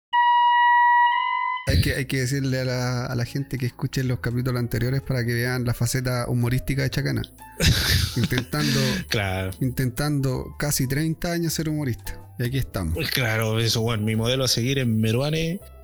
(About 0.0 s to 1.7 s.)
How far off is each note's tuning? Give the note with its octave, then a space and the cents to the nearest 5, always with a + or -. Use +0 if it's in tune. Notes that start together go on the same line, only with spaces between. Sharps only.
B5 -45
B5 +40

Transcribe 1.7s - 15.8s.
hay, que, hay que decirle a la, a la gente que escuche los capítulos anteriores para que vean la faceta humorística de Chacana. intentando, Claro. intentando casi 30 años ser humorista. Y aquí estamos. Pues Claro, eso, bueno, mi modelo a seguir es Meruane